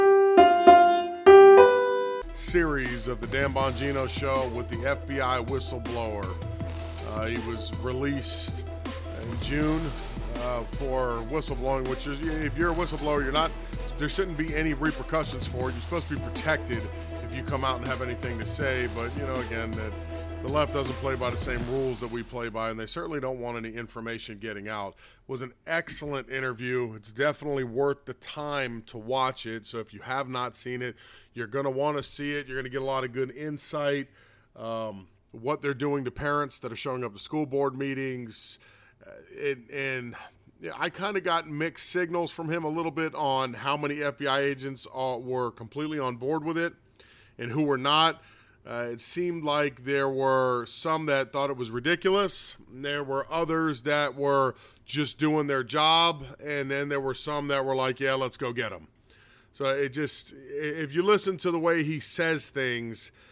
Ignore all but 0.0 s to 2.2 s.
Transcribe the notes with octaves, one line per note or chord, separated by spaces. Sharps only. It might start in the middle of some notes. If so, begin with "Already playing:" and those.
Already playing: G4
F4
F4
G4
B4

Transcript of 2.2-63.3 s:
series of the Dan Bongino show with the FBI whistleblower? Uh, he was released in June uh, for whistleblowing, which is, if you're a whistleblower, you're not, there shouldn't be any repercussions for it. You're supposed to be protected if you come out and have anything to say. But, you know, again, that the left doesn't play by the same rules that we play by, and they certainly don't want any information getting out. It was an excellent interview. It's definitely worth the time to watch it. So if you have not seen it, you're going to want to see it. You're going to get a lot of good insight. Um, what they're doing to parents that are showing up to school board meetings, uh, and, and yeah, I kind of got mixed signals from him a little bit on how many FBI agents uh, were completely on board with it and who were not. Uh, it seemed like there were some that thought it was ridiculous. There were others that were just doing their job, and then there were some that were like, "Yeah, let's go get them." So it just, if you listen to the way he says things,